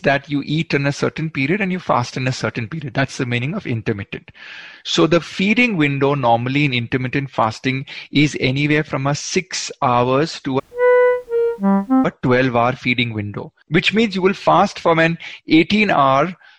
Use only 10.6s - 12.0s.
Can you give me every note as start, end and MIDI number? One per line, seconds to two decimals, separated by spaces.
10.74 11.15 71
11.29 11.50 70
11.61 11.78 55
11.89 12.01 60